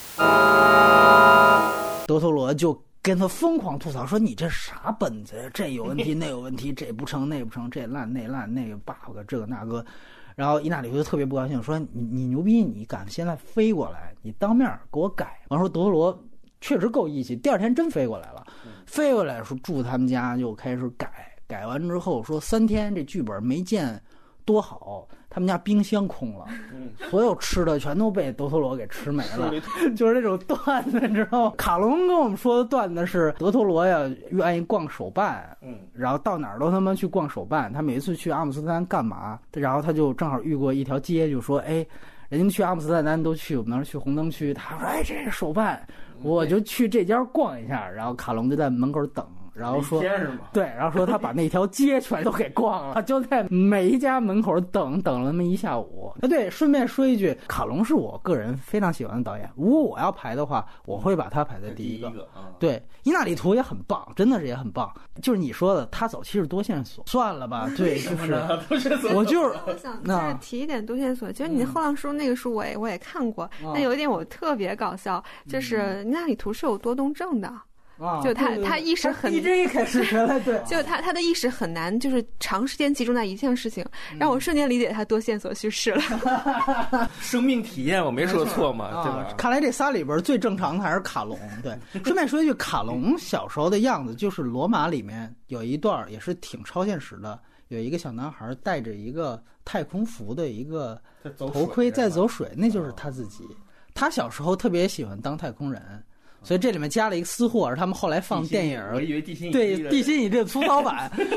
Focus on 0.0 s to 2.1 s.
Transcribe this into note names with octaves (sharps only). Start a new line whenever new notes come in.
D#2 A2 E3 G#3 D#6 F6